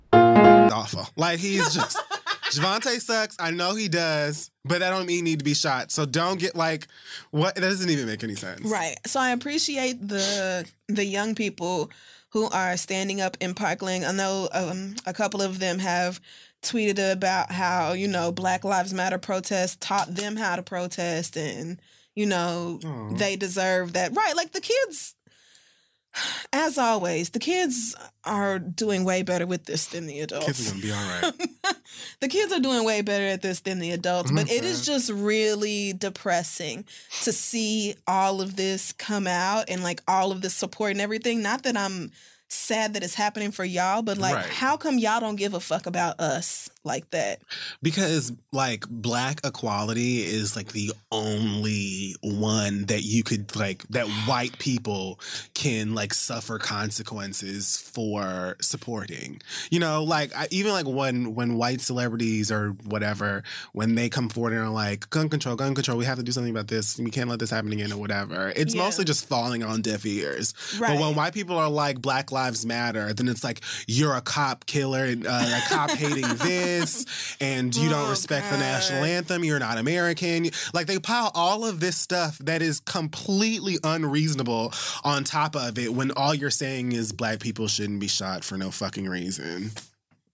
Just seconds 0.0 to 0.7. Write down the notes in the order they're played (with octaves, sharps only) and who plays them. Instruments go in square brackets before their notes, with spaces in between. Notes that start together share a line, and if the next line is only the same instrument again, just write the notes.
[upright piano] A#2 F4
G#3
F4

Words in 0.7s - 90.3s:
awful. Like, he's just, Javante sucks. I know he does, but that don't mean he need to be shot. So don't get like, what? That doesn't even make any sense. Right. So I appreciate the the young people who are standing up in Parkland. I know um, a couple of them have tweeted about how you know Black Lives Matter protests taught them how to protest, and you know Aw. they deserve that. Right. Like the kids. As always, the kids are doing way better with this than the adults Kids are gonna be all right. the kids are doing way better at this than the adults, mm-hmm. but not it is just really depressing to see all of this come out and like all of the support and everything. Not that I'm sad that it's happening for y'all, but like, Right. how come y'all don't give a fuck about us like that? Because like black equality is like the only one that you could like that white people can like suffer consequences for supporting. You know, like I, even like when when white celebrities or whatever when they come forward and are like gun control, gun control, we have to do something about this. We can't let this happen again or whatever. It's Yeah. mostly just falling on deaf ears. Right. But when white people are like Black Lives Matter, then it's like you're a cop killer and uh, a cop hating this, and you don't Oh, respect the national anthem. You're not American. Like they pile all of this stuff that is completely unreasonable on top of it when all you're saying is black people shouldn't be shot for no fucking reason.